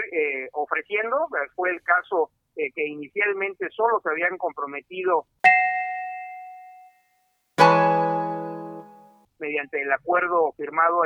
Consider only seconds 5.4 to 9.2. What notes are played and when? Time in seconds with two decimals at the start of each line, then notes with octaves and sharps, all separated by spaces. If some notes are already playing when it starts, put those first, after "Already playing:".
5.44 F#5 A#6 C7 E7
7.58 E3 G#3 B4 C#5 G#5 A5